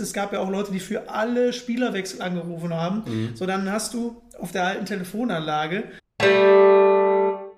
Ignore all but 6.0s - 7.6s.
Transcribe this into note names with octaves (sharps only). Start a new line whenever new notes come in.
G3 A3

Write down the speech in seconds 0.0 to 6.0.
Es gab ja auch Leute, die für alle Spielerwechsel angerufen haben. Mhm. So, dann hast du auf der alten Telefonanlage,